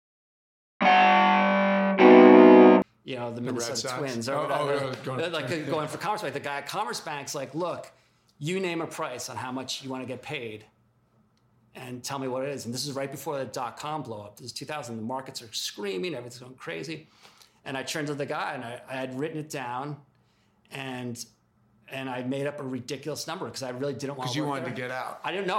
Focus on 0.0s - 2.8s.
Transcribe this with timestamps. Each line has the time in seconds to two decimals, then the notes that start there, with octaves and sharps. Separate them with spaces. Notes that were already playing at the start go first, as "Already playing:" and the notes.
0.82 G3 F#5
1.99 C3 G3 B3 D#4 F#4